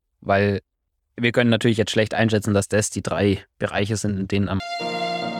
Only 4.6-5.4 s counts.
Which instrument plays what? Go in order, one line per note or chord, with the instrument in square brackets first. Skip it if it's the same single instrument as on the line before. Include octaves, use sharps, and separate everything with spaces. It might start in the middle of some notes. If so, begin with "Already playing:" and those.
Already playing: [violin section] F5
[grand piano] F3 A#3 D#4 A#4
A#2 F#3 A#3 D#4